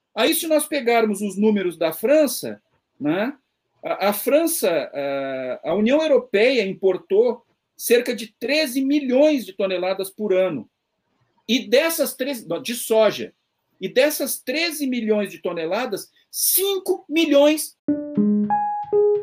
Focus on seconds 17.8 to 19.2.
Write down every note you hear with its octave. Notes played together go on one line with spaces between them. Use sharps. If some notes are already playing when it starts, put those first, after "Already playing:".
D4
G#3
G#5
G#4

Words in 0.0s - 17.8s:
Aí, se nós pegarmos os números da França, né, a, França, a, a União Europeia importou cerca de 13 milhões de toneladas por ano. E dessas 13, de soja. E dessas 13 milhões de toneladas, 5 milhões